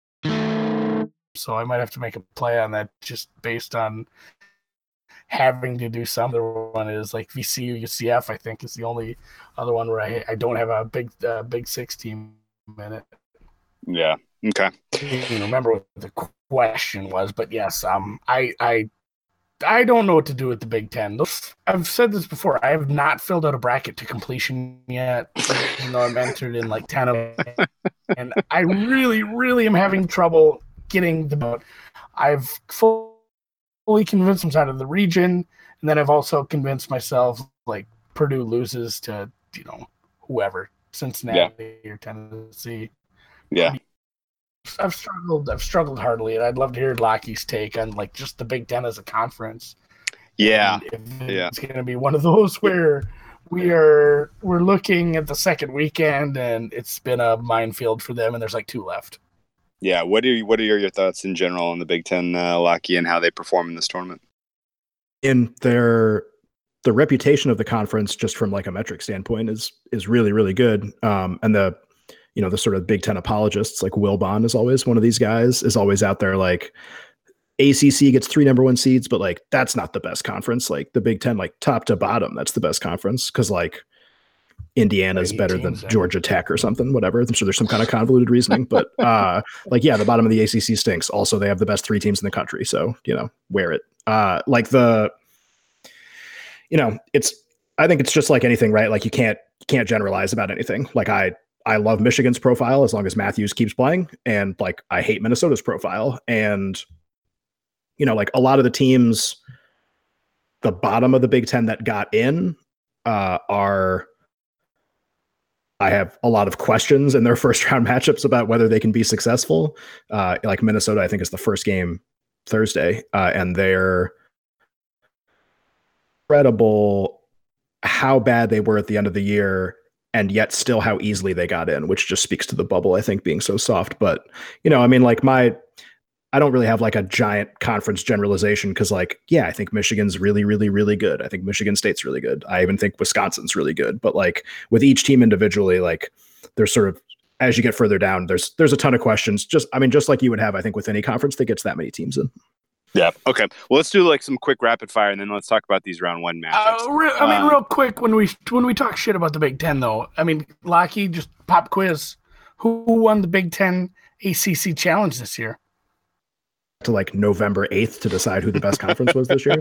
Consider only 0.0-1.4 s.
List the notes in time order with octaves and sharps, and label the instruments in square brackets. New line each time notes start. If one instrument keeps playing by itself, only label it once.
[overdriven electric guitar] D#3 A3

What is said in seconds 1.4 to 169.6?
So I might have to make a play on that just based on having to do some. The other one is like VCU, UCF. I think is the only other one where I I don't have a big uh, Big Six team in it. Yeah. Okay. I remember what the question was, but yes, um, I I I don't know what to do with the Big Ten. Those- I've said this before. I have not filled out a bracket to completion yet, even though I'm entered in like ten of them, and I really, really am having trouble getting the vote. I've fully convinced myself out of the region, and then I've also convinced myself like Purdue loses to you know whoever Cincinnati or Tennessee. Yeah. I've struggled. I've struggled hardly, and I'd love to hear Lockie's take on like just the Big Ten as a conference. Yeah. If Yeah. it's going to be one of those where we are we're looking at the second weekend, and it's been a minefield for them, and there's like two left. Yeah. What are you, what are your thoughts in general on the Big Ten, uh, Locky, and how they perform in this tournament? in their the reputation of the conference just from like a metric standpoint is is really really good um and the you know the sort of big 10 apologists like will bond is always one of these guys is always out there like acc gets three number one seeds but like that's not the best conference. Like the big 10 like top to bottom that's the best conference because like indiana's better than georgia tech or something whatever. I'm sure there's some kind of convoluted reasoning but uh like yeah the bottom of the acc stinks. Also they have the best three teams in the country so you know wear it. Uh like the you know it's i think it's just like anything right? Like you can't you can't generalize about anything. Like i i love michigan's profile as long as matthews keeps playing and like i hate minnesota's profile and you know like a lot of the teams the bottom of the big 10 that got in uh are I have a lot of questions in their first round matchups about whether they can be successful. Uh, like Minnesota, I think is the first game Thursday, uh, and they're incredible how bad they were at the end of the year, and yet still how easily they got in, which just speaks to the bubble. I think being so soft, but you know, I mean, like my I don't really have like a giant conference generalization because, like, yeah, I think Michigan's really, really, really good. I think Michigan State's really good. I even think Wisconsin's really good. But like with each team individually, like there's sort of as you get further down, there's there's a ton of questions. Just I mean, just like you would have, I think, with any conference that gets that many teams in. Yeah. Okay. Well, let's do like some quick rapid fire, and then let's talk about these round one matchups. Uh, re- I mean, Um, real quick when we when we talk shit about the Big Ten, though, I mean, Locky, just pop quiz: Who won the Big Ten ACC Challenge this year? To like November eighth to decide who the best conference was this year.